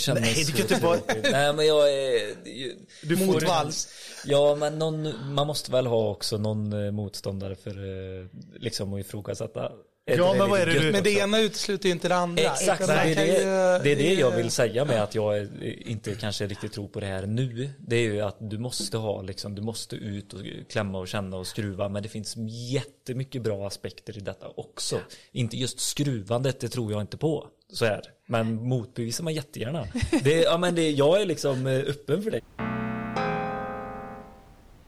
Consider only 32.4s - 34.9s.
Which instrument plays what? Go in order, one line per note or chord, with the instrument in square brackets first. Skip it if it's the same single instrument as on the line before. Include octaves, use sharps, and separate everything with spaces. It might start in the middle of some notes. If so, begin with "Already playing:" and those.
[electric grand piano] B1 A3
[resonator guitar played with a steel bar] E2 G#3 C4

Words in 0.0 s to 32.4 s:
känner Nej, mig du så kan inte bara-. Nej, men jag är... Du får- Motvalls. Ja, men någon, man måste väl ha också någon eh, motståndare för eh, liksom att ifrågasätta. Ja, men vad är det du- Men det också? ena utesluter ju inte det andra. Exakt, det är det, ju- det är det jag vill säga med att jag inte kanske riktigt tror på det här nu. Det är ju att du måste ha liksom, du måste ut och klämma och känna och skruva. Men det finns jättemycket bra aspekter i detta också. Inte just skruvandet, det tror jag inte på. Så här. Men motbevisar man jättegärna. Det, ja, men det, jag är liksom eh, öppen för det.